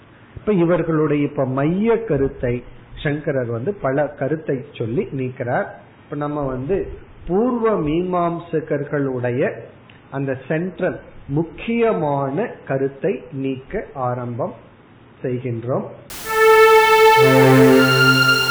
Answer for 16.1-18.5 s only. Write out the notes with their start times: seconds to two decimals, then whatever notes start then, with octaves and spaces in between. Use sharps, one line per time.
16.24 A4
17.16 C3
17.66 F6